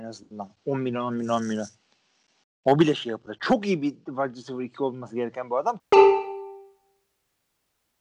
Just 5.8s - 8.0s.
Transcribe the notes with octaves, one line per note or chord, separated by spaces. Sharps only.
G4 G5 A5